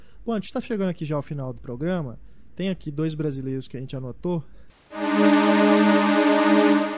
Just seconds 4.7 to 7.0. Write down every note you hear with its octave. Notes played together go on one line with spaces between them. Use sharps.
G#3 D4 D#4